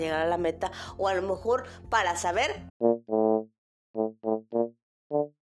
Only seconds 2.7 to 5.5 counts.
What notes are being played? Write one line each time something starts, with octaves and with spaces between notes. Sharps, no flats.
A#2
A2
A2
A2
A#2
D3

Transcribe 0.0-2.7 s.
llegar a la meta o a lo mejor para saber